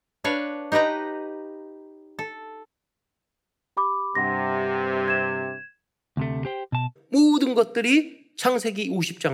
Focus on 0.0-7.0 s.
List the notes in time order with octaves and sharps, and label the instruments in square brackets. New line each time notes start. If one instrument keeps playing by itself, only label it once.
[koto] D4 B4 C#5 F5
D#4 G4 B4 D#5 A#5
A4
[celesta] G4 B5 D6
[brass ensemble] G2 C3 [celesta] F#5 C6 A#6
[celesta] G#6 E7
[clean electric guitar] D2 C3 A3
G4 C5 G5
B2 A5